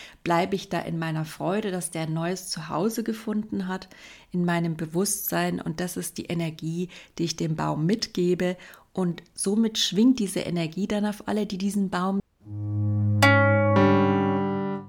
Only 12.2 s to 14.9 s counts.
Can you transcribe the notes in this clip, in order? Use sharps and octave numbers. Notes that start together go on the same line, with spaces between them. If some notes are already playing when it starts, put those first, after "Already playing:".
G#2
C#4
D3 G3